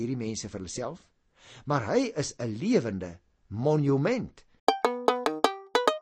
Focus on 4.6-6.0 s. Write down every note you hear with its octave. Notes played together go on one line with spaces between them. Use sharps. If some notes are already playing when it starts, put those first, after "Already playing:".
G5
B3
B3
D#3
G4
B4
D#5